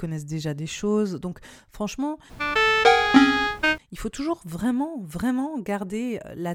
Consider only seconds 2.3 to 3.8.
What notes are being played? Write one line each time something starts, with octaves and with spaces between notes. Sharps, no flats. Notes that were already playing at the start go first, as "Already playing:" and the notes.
D4
A4
G#4 A#4 F#5 G5
C4 C#4
D#4